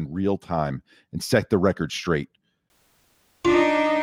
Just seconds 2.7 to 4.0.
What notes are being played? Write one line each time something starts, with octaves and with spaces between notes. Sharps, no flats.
D4 D#4 F4